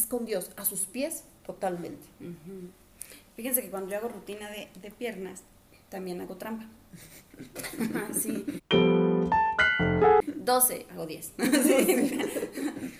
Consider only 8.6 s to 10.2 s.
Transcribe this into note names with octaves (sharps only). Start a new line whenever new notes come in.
F3 G3 B3 A4 D7 G7
A5
F6 F#6 B6 C7
F1
G#4 A4 F#5 G#5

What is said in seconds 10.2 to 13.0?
12, hago 10. sí